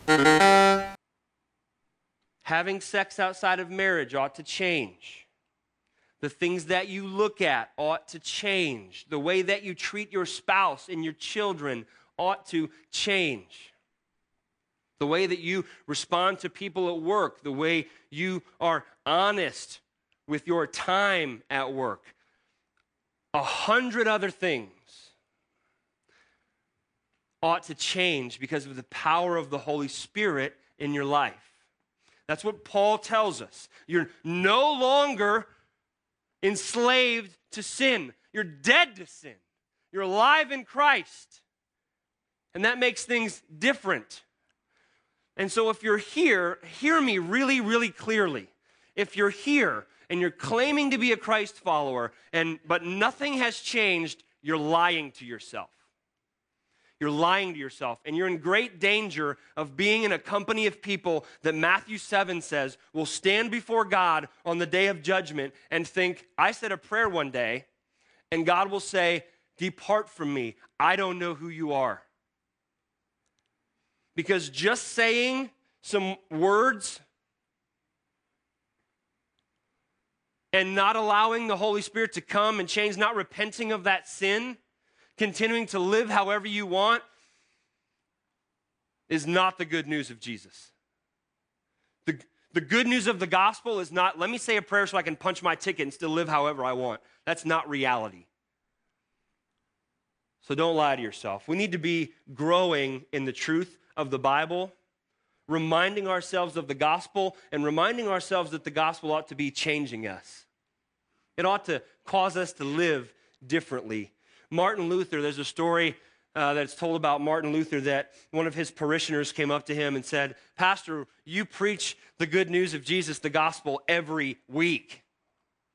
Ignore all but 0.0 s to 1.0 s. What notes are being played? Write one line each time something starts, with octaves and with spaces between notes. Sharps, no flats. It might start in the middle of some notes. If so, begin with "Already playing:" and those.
D#3
C#3
D#3
G3